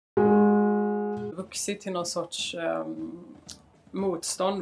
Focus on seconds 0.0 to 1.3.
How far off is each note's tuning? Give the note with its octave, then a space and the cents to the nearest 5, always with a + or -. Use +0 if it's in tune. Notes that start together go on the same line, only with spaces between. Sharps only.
G#3 +0 F#4 -40